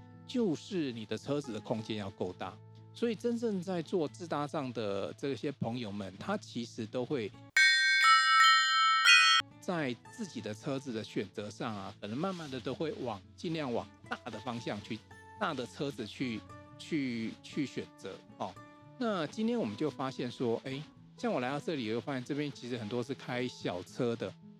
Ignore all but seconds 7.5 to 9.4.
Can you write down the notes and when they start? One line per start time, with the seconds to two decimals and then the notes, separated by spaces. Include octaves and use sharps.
7.57 G6 A#6 C#7
8.01 E6 A#6 C#7
8.40 A#6 G7
9.05 F6 F#6 B6 D#7 F7